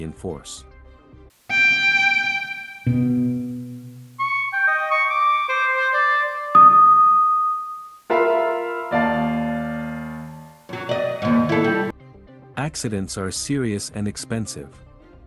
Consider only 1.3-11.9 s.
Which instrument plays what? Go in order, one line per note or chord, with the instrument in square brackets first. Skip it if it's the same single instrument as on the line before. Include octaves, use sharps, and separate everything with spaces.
[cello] G5
[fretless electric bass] B2
[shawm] C#6
G5
D#5
C#6
D6
C5
C5
D5
[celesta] D#6
[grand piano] F4 A#4 E5 F5 B5
D#2 D5 F5 A5
[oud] F#2 F#3
D5 D#5
D#2 G#2
E4 A4
G3